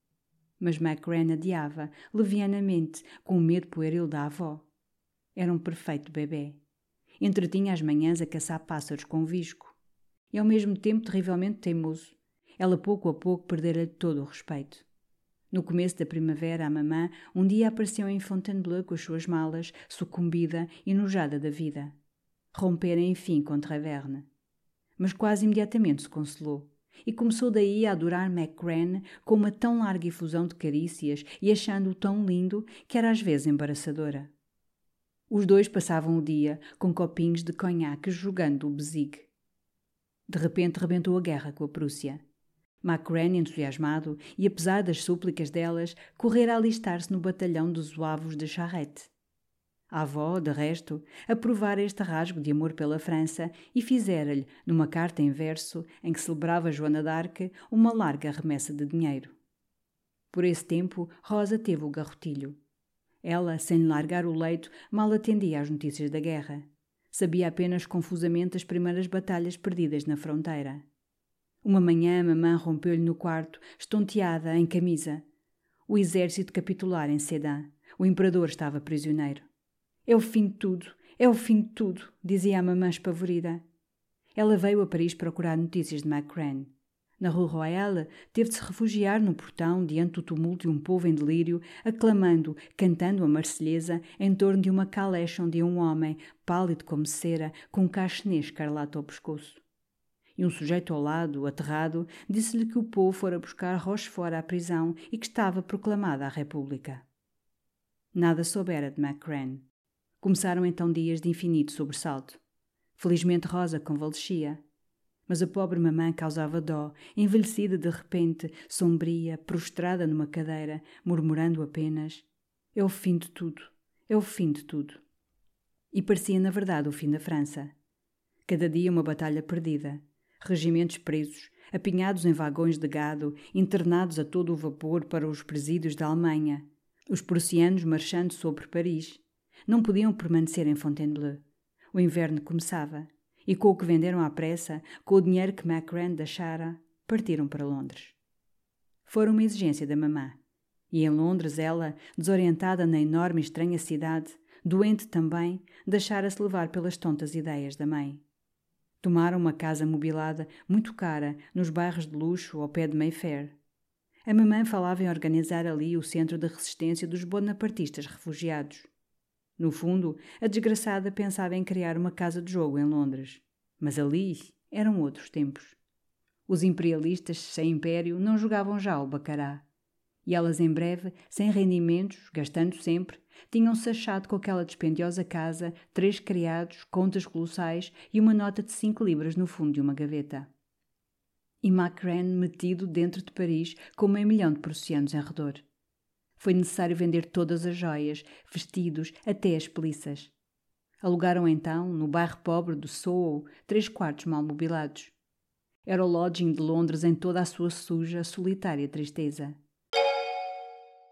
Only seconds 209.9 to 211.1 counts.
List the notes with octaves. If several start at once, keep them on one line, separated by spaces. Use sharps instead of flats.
A#4 C#5 F#5 G#5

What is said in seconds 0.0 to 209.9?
Mas MacRan adiava, levianamente, com o medo pueril da avó. Era um perfeito bebê. Entretinha as manhãs a caçar pássaros com visco. E ao mesmo tempo terrivelmente teimoso. Ela pouco a pouco perdera todo o respeito. No começo da primavera, a mamã um dia apareceu em Fontainebleau com as suas malas, sucumbida e nojada da vida. Rompera enfim com Traverne. Mas quase imediatamente se consolou e começou daí a adorar MacGran com uma tão larga efusão de carícias e achando-o tão lindo que era às vezes embaraçadora. Os dois passavam o dia com copinhos de conhaque jogando o bezigue. De repente rebentou a guerra com a Prússia. Macran, entusiasmado, e apesar das súplicas delas, correra a alistar-se no batalhão dos Zuavos de Charrette. A avó, de resto, aprovara este rasgo de amor pela França e fizera-lhe, numa carta em verso, em que celebrava Joana d'Arc, uma larga remessa de dinheiro. Por esse tempo, Rosa teve o garrotilho. Ela, sem largar o leito, mal atendia às notícias da guerra. Sabia apenas confusamente as primeiras batalhas perdidas na fronteira. Uma manhã a mamã rompeu-lhe no quarto, estonteada, em camisa. O exército capitular em Sedan. O imperador estava prisioneiro. É o fim de tudo, é o fim de tudo, dizia a mamã espavorida. Ela veio a Paris procurar notícias de Macran. Na Rue Royale, teve de se refugiar no portão diante do tumulto de um povo em delírio, aclamando, cantando a marselhesa em torno de uma caleche onde um homem, pálido como cera, com um cachenê escarlate ao pescoço. E um sujeito ao lado, aterrado, disse-lhe que o povo fora buscar Rochefort à prisão e que estava proclamada a República. Nada soubera de Macran. Começaram então dias de infinito sobressalto. Felizmente Rosa convalescia. Mas a pobre mamã causava dó, envelhecida de repente, sombria, prostrada numa cadeira, murmurando apenas: É o fim de tudo, é o fim de tudo. E parecia, na verdade, o fim da França. Cada dia uma batalha perdida. Regimentos presos, apinhados em vagões de gado, internados a todo o vapor para os presídios da Alemanha. Os prussianos marchando sobre Paris. Não podiam permanecer em Fontainebleau. O inverno começava, e com o que venderam à pressa, com o dinheiro que Macran deixara, partiram para Londres. Foram uma exigência da mamã. E em Londres ela, desorientada na enorme e estranha cidade, doente também, deixara-se levar pelas tontas ideias da mãe. Tomaram uma casa mobilada, muito cara, nos bairros de luxo ao pé de Mayfair. A mamãe falava em organizar ali o centro de resistência dos bonapartistas refugiados. No fundo, a desgraçada pensava em criar uma casa de jogo em Londres. Mas ali eram outros tempos. Os imperialistas sem império não jogavam já o bacará. E elas, em breve, sem rendimentos, gastando sempre, tinham-se achado com aquela dispendiosa casa, três criados, contas colossais e uma nota de cinco libras no fundo de uma gaveta. E Macran metido dentro de Paris com meio milhão de prussianos em redor. Foi necessário vender todas as joias, vestidos, até as peliças. Alugaram então, no bairro pobre do Soho, três quartos mal mobilados. Era o lodging de Londres em toda a sua suja, solitária tristeza.